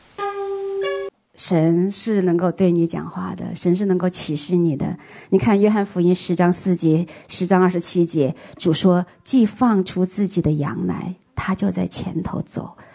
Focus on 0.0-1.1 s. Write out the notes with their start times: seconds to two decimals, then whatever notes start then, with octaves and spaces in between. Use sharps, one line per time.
0.18 G4
0.83 C#5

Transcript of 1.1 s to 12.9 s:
神是能够对你讲话的，神是能够启示你的。你看《约翰福音》十章四节、十章二十七节，主说：“既放出自己的羊来，他就在前头走，